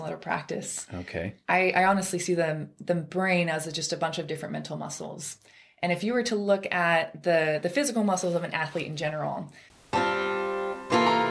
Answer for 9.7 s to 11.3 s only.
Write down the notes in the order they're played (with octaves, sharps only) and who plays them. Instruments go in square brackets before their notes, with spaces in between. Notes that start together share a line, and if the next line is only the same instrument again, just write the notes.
[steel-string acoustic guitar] G3 C4 F4 [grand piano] A5
[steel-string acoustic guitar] C3 E3 A#3 F4 A4 [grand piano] C6
[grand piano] A#5